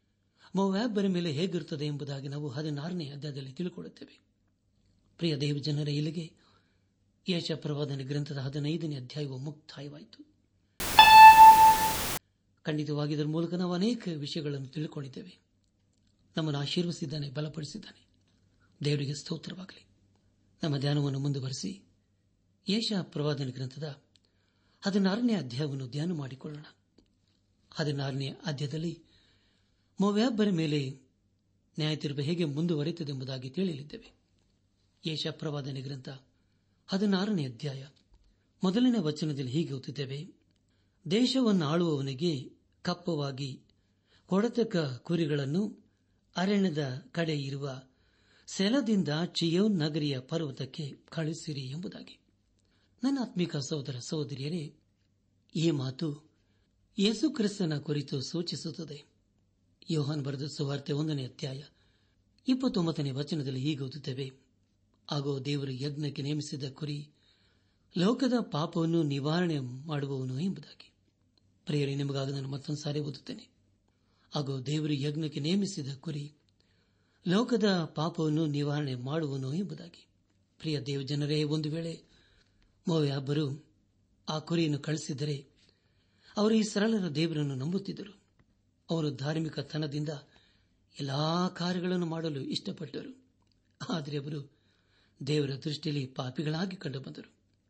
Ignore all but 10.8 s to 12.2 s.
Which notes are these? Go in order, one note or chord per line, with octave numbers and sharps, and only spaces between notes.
A5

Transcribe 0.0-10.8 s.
ಮೊವ್ಯಾಬ್ಬರ ಮೇಲೆ ಹೇಗಿರುತ್ತದೆ ಎಂಬುದಾಗಿ ನಾವು ಹದಿನಾರನೇ ಅಧ್ಯಾಯದಲ್ಲಿ ತಿಳಿಕೊಳ್ಳುತ್ತೇವೆ. ಪ್ರಿಯ ದೇವ ಜನರ, ಇಲ್ಲಿಗೆ ಯಶ ಪ್ರವಾದನೆ ಗ್ರಂಥದ ಹದಿನೈದನೇ ಅಧ್ಯಾಯವು ಮುಕ್ತಾಯವಾಯಿತು.